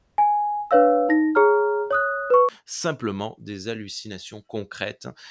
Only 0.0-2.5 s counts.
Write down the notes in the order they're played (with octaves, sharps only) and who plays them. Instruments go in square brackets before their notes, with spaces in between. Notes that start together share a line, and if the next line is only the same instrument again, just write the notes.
[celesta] G#5
D4 B4 C#5 F5 E6
D#4 A#6
G#4 C#5 A#5 F6
C#5 D#6 F#6
B4 C#6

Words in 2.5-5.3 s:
simplement des hallucinations concrètes